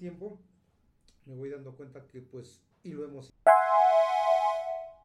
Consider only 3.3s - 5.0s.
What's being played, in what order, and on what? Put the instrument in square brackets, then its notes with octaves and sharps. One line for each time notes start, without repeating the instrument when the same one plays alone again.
[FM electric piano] E5 F#5 G#5 C6